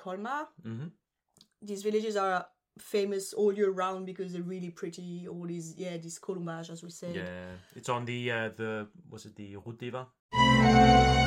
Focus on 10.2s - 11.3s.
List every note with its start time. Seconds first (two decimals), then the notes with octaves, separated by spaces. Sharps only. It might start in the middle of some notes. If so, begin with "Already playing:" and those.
10.34 C2 B2 A3 C4 B5
10.65 F#5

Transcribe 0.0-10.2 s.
Colmar. hmm These villages are famous all year round because they're really pretty. All these, yeah, these colombage, as we say. Yeah. It's on the, uh, the was it the Route des Vins?